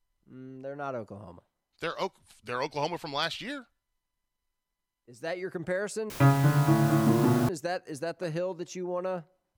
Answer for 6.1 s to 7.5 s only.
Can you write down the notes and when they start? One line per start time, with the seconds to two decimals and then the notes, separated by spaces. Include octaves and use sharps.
6.20 C#3
6.44 D3
6.67 A2
6.90 A2
7.07 A#2
7.23 B2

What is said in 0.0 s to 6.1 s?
Mm, they're not Oklahoma. They're Oak, they're Oklahoma from last year. Is that your comparison?